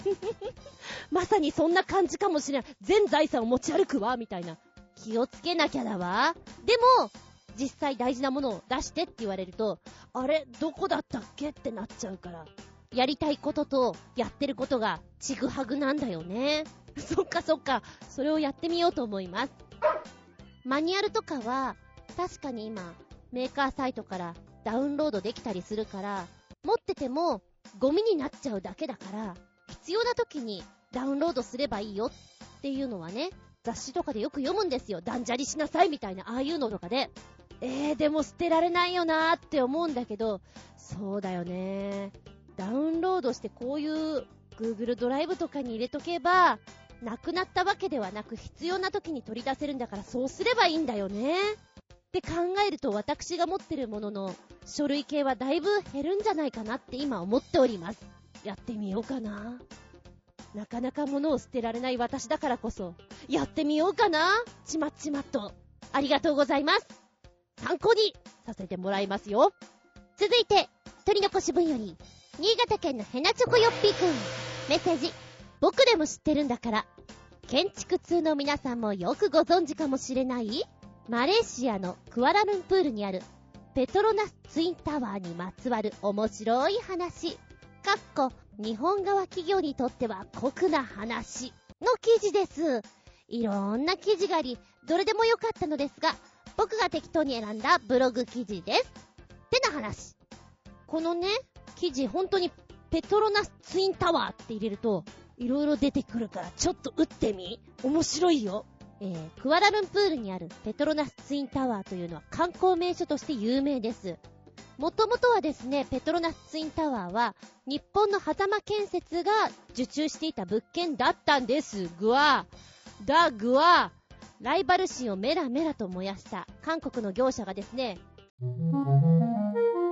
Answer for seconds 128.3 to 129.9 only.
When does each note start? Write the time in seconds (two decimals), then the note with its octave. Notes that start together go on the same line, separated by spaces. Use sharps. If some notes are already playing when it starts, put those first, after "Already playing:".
128.41 B2
128.57 E3
128.72 C#4
128.85 C#3
129.00 E3
129.20 A#3
129.35 G#3
129.54 A#4
129.74 F4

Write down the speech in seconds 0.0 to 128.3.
まさにそんな感じかもしれない。全財産を持ち歩くわ、みたいな。気をつけなきゃだわ。でも、実際大事なものを出してって言われると、あれ、どこだったっけ？ってなっちゃうから。やりたいこととやってることがちぐはぐなんだよね。そっかそっか。それをやってみようと思います。マニュアルとかは、確かに今、メーカーサイトからダウンロードできたりするから、持っててもゴミになっちゃうだけだから、必要な時にダウンロードすればいいよっていうのはね、雑誌とかでよく読むんですよ。断捨離しなさいみたいな、ああいうのとかで。えー、でも捨てられないよなーって思うんだけど、そうだよねダウンロードしてこういう Google ドライブとかに入れとけば、なくなったわけではなく必要な時に取り出せるんだからそうすればいいんだよね。って考えると私が持ってるものの書類系はだいぶ減るんじゃないかなって今思っております。やってみようかな。なかなか物を捨てられない私だからこそ、やってみようかな。ちまっちまっと。ありがとうございます。参考にさせてもらいますよ。続いて、取り残し分より、新潟県のヘナチョコヨッピーくん。メッセージ。僕でも知ってるんだから。建築通の皆さんもよくご存知かもしれないマレーシアのクアラルンプールにあるペトロナスツインタワーにまつわる面白い話。かっこ、日本側企業にとっては酷な話の記事です。いろんな記事があり、どれでもよかったのですが、僕が適当に選んだブログ記事です。ってな話。このね、記事本当にペトロナスツインタワーって入れると、いろいろ出てくるからちょっと打ってみ？面白いよ。えー、クアラルンプールにあるペトロナスツインタワーというのは観光名所として有名です。もともとはですね、ペトロナスツインタワーは、日本の狭間建設が受注していた物件だったんですが、だが、ライバル心をメラメラと燃やした韓国の業者がですね、